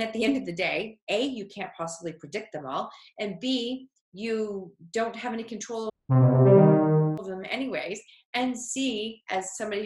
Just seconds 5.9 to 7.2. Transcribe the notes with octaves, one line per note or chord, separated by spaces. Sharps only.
C3
B2
C3
G3
D#3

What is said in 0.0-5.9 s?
at the end of the day, A, you can't possibly predict them all. And B, you don't have any control